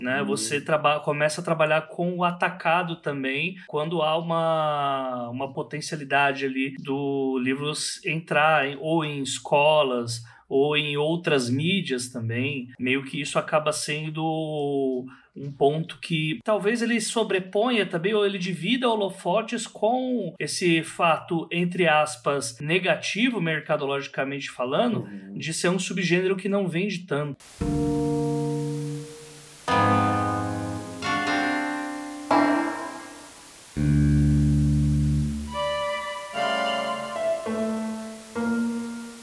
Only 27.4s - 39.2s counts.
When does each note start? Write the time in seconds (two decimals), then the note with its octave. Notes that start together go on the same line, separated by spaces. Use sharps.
27.61 D3 A#3
29.68 F2 G#2 B3
31.02 D4 F#4 F5
31.27 C4 D4 F5
32.31 A#3 C4 D4 E4
33.77 D2
35.50 D5 B5
36.34 C#3 G3 A3 D5 F5 C6
37.16 E5
37.46 A3
38.35 A#3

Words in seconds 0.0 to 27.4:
né, você começa a trabalhar com o atacado também, quando há uma, uma potencialidade ali do livro em entrar em, ou em escolas ou em outras mídias também, meio que isso acaba sendo um ponto que talvez ele sobreponha também, ou ele divida holofotes com esse fato, entre aspas, negativo, mercadologicamente falando, uhum. de ser um subgênero que não vende tanto.